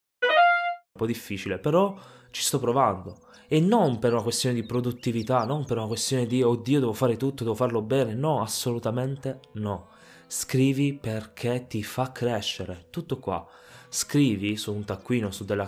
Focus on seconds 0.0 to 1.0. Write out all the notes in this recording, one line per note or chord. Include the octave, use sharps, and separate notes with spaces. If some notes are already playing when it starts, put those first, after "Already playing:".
B4
D#5
F5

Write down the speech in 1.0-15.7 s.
po' difficile però ci sto provando. E non per una questione di produttività non per una questione di oddio devo fare tutto devo farlo bene. No assolutamente no. Scrivi perché ti fa crescere tutto qua scrivi su un taccuino, su della